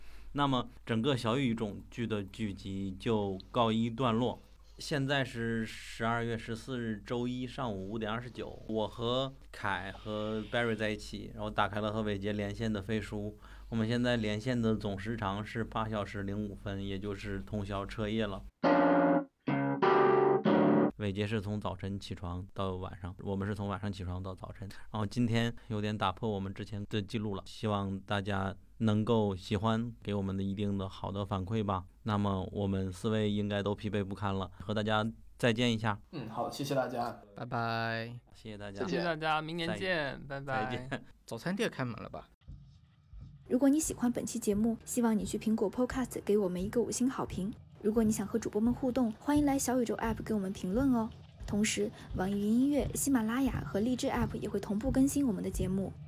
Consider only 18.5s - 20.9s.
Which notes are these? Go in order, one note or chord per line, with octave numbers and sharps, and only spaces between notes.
F2 C#4 D4 F4
C#2 G#2 C#3
C#2 F#4 G4 A4 B5
A2 D3 F#3 G#3